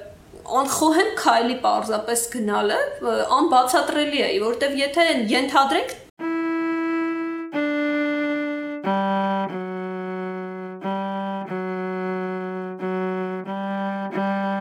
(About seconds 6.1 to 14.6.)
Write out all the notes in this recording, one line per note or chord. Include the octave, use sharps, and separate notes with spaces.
E4
D4
G3
F#3
G3
F#3
F#3
G3
G3